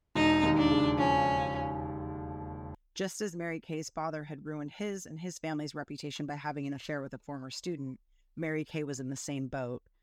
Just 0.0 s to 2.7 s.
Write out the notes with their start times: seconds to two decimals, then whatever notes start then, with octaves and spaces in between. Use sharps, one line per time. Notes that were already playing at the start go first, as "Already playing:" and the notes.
0.15 E1 D#4
0.43 D#2
0.57 D4
0.71 C#3
0.98 F3 C#4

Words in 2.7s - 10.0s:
Just as Mary Kay's father had ruined his and his family's reputation by having an affair with a former student, Mary Kay was in the same boat,